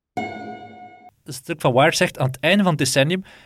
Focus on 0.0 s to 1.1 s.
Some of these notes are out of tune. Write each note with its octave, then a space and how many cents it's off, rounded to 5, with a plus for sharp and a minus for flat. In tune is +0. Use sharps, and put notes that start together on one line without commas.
F#5 -30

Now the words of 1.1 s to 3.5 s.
het stuk van Wired zegt, aan het einde van het decennium